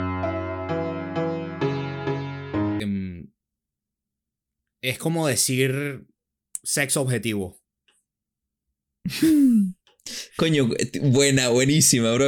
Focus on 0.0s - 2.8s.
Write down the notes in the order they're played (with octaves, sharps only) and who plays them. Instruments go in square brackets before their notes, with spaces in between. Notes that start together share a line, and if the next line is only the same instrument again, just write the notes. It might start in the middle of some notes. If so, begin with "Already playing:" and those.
Already playing: [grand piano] F#2
[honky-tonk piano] E4
E3
E3
C#3
C#3
[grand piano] G#2 [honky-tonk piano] G#3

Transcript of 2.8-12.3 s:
em, es como decir sexo objetivo. Coño, buena, buenísima, bro.